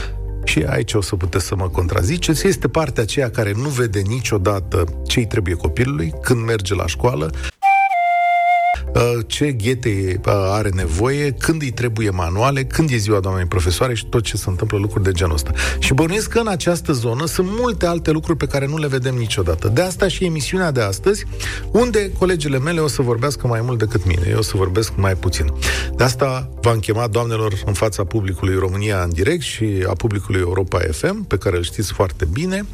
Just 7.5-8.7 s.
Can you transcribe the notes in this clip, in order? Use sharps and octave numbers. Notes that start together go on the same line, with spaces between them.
G5
G5
F5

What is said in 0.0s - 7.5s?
și aici o să puteți să mă contraziceți, este partea aceea care nu vede niciodată ce îi trebuie copilului, când merge la școală,